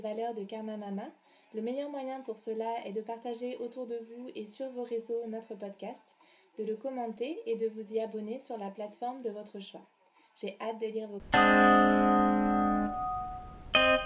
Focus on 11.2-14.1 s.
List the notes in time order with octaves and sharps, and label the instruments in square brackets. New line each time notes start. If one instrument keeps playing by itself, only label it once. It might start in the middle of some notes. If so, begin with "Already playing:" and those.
[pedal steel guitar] G#3 C4 D4 [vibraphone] F#5 D#6
[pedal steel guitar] C4 D#5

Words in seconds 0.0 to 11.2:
valeurs de Karma Mama, le meilleur moyen pour cela est de partager autour de vous et sur vos réseaux notre podcast, de le commenter et de vous y abonner sur la plateforme de votre choix. J'ai hâte de lire vos